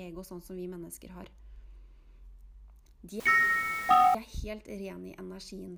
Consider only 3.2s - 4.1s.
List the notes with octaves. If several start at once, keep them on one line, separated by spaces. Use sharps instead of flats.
E6 A#6 C#7
F#5 G5 D#6 E6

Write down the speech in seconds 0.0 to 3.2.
ego sånn som vi mennesker har. De